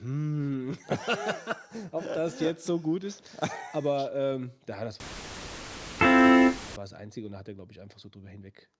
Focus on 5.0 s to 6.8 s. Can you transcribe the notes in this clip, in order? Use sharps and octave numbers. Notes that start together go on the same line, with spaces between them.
C4 E4 F4 A4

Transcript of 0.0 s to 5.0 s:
hm, ob das jetzt so gut ist. Aber ähm, ja, das